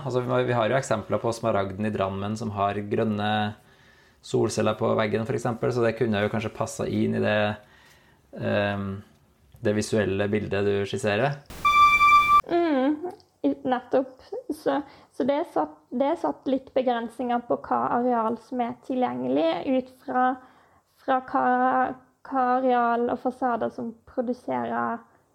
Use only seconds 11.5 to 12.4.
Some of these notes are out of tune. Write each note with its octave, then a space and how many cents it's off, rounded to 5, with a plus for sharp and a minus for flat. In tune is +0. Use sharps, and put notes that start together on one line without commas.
D6 +0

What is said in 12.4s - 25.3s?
Mm, nettopp. Så, så det, er satt, det, er satt, litt begrensninger på hva areal som er tilgjengelig, ut fra, fra hva, hva areal og fasader som produserer